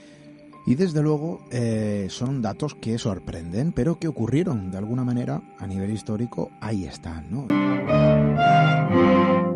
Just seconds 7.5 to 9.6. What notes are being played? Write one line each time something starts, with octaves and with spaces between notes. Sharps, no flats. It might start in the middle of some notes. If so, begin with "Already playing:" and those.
Already playing: C3 G3 D4
D2 D3 A3 D4 D#5
C3 D#3 G3 F5
G2 F3 C4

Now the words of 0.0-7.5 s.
Y desde luego eh, son datos que sorprenden, pero que ocurrieron de alguna manera a nivel histórico, ahí están, ¿no?